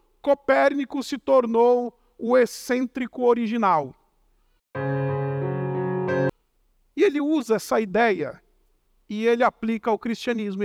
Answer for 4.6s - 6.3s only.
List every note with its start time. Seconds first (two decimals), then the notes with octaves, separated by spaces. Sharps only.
4.75 C#3 C5
5.09 C#3
5.42 F#3
5.75 F#3
6.08 C#3 C5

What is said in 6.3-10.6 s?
E ele usa essa ideia e ele aplica ao cristianismo.